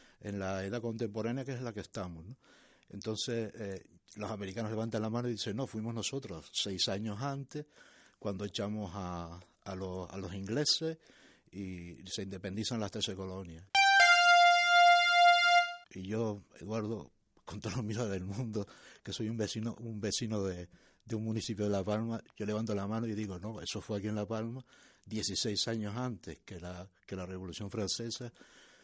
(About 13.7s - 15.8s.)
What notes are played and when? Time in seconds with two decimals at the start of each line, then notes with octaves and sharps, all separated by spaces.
13.75 G5
14.00 F5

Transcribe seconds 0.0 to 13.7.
en la edad contemporánea que es la que estamos. Entonces eh, los americanos levantan la mano y dicen, no, fuimos nosotros seis años antes cuando echamos a, a, los, a los ingleses y se independizan las 13 colonias.